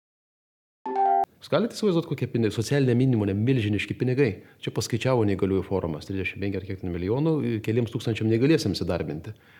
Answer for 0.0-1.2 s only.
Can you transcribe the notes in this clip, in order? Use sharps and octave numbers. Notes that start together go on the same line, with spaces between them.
C4 G4 A5
G5
F5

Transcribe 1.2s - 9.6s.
Jūs galite įsivaizduoti, kokie pinigai, socialinė minimonė, milžiniški pinigai. Čia paskaičiavo neįgaliųjų forumas, 35 ar kiek milijonų, keliems tūkstančiam negalėsiams įdarbinti.